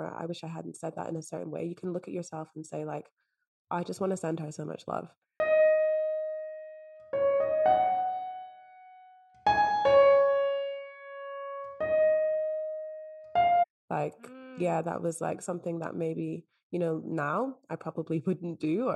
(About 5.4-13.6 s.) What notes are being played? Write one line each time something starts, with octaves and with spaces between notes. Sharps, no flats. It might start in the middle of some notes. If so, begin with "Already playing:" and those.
Already playing: D#5
C#5
D#5
F#5
G#5
C#5
D#5
F5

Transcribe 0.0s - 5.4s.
I wish I hadn't said that in a certain way. You can look at yourself and say, like, I just want to send her so much love.